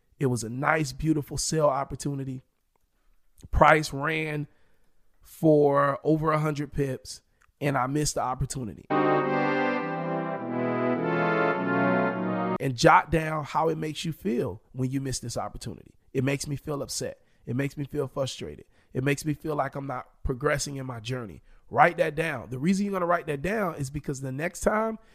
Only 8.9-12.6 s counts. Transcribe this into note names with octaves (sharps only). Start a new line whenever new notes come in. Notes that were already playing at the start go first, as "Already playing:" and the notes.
Already playing: D3 G3 C4 D#4 F#4
G3 B3 D4 G4 C5
E3 G3 C4
B2 G#3 B3 E4
E3 G#3 C#4 F4 A4
B2 F#3 A3 C#4 F4
A#2 F#3 A#3 D#4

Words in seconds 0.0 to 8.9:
It was a nice, beautiful sell opportunity. Price ran for over 100 pips, and I missed the opportunity.